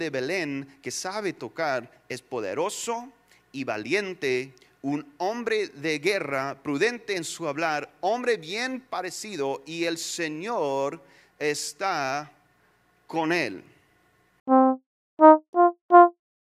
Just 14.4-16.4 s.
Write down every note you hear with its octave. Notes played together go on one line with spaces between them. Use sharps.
C4
D#4
F4
F4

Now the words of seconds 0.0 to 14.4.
de Belén, que sabe tocar, es poderoso y valiente un hombre de guerra, prudente en su hablar, hombre bien parecido, y el Señor está con él.